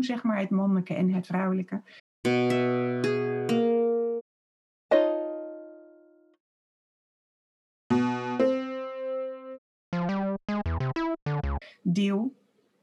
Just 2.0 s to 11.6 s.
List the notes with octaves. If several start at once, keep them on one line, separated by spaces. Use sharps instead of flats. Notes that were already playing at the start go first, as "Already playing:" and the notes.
B2
E5
G#4
A#3
D#4 F4 C#5 D#5 A5
B2
C4
F3
G3
G#3
E2
C3
E4
D3
C#2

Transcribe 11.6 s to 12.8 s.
deel.